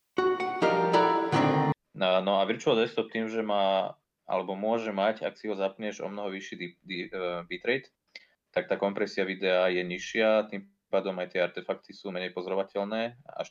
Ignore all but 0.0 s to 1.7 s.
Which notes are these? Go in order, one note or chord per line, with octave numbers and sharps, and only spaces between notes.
F#4
F#5
F3 G3 G4 A#4 D#5 F5
E4 A4 D5 F#5 A#5
D3 D#3 G3 A3 C4 D4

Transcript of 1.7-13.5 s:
No, no a Virtual Desktop tým, že má, alebo môže mať, ak si ho zapneš o mnoho vyšší di, di, uh, bitrate, tak tá kompresia videa je nižšia, tým pádom aj tie artefakty sú menej pozorovateľné, až